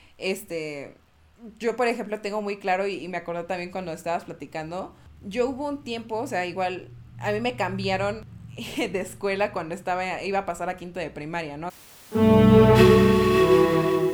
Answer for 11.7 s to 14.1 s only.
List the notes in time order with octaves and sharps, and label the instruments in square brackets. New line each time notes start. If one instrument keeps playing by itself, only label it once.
[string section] B1 G2 A3
[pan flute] F#4
[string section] E3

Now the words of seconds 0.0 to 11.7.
este, yo por ejemplo tengo muy claro y, me acuerdo también cuando estabas platicando, yo hubo un tiempo, o sea, igual a mí me cambiaron de escuela cuando estaba, iba a pasar a quinto de primaria, ¿no?